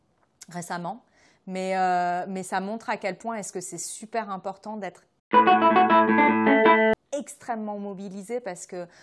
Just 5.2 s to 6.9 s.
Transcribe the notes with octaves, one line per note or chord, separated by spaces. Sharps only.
A2 B4
F#4
A2
E4
A2
F#4
A2 E4
A2
D4
A2
A3 C#4
A3 E4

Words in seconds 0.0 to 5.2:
récemment. Mais, euh, mais ça montre à quel point est-ce que c'est super important d'être